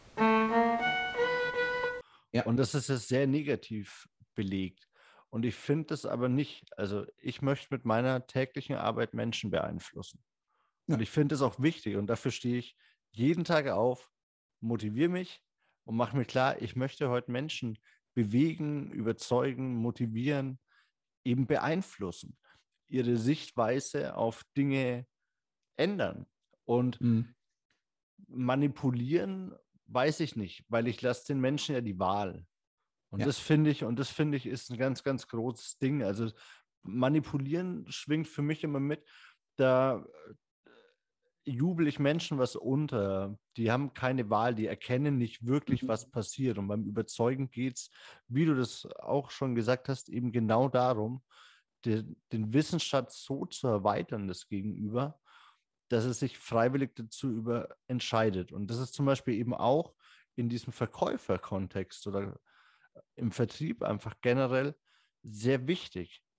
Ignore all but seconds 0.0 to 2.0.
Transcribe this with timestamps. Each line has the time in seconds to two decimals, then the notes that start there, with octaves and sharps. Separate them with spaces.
0.18 A3
0.52 A#3
0.82 F#5
1.17 B4
1.56 B4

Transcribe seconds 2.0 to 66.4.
Ja. Und das ist ja sehr negativ belegt. Und ich finde das aber nicht. Also ich möchte mit meiner täglichen Arbeit Menschen beeinflussen. Ja. Und ich finde es auch wichtig. Und dafür stehe ich jeden Tag auf, motiviere mich und mache mir klar, ich möchte heute Menschen bewegen, überzeugen, motivieren, eben beeinflussen, ihre Sichtweise auf Dinge ändern. Und mhm. manipulieren weiß ich nicht, weil ich lasse den Menschen ja die Wahl. Und ja. das finde ich, und das finde ich, ist ein ganz, ganz großes Ding. Also manipulieren schwingt für mich immer mit. Da jubel ich Menschen was unter. Die haben keine Wahl, die erkennen nicht wirklich, mhm. was passiert. Und beim Überzeugen geht es, wie du das auch schon gesagt hast, eben genau darum, den, den Wissensschatz so zu erweitern, das Gegenüber, dass es sich freiwillig dazu über entscheidet. Und das ist zum Beispiel eben auch in diesem Verkäuferkontext oder im Vertrieb einfach generell sehr wichtig.